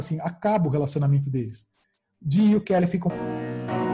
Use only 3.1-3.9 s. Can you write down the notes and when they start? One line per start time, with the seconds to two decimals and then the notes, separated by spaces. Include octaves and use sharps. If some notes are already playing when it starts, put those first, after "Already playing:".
Already playing: B2 F#3 A#3 D#4
3.68 A#2 F#3 B3 D#4 F#4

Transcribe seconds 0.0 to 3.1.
assim, acaba o relacionamento deles. Jim e o Kelly ficam